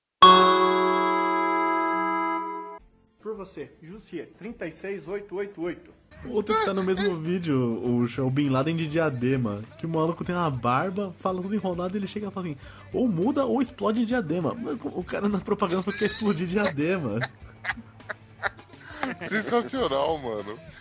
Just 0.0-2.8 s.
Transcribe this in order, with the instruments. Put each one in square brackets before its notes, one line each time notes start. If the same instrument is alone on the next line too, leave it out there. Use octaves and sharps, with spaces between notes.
[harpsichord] F#3 [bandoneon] E4 G#4 [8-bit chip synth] C#6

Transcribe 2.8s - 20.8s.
Por você, Jussier, 36888. Outro que tá no mesmo vídeo, o, o Bin Laden de diadema. Que o maluco tem uma barba, fala tudo enrolado e ele chega e fala assim: ou muda ou explode diadema. O cara na propaganda foi que quer explodir diadema. Sensacional, mano.